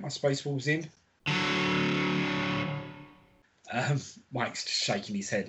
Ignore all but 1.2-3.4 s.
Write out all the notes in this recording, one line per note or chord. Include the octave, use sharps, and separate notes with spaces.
D3 F#3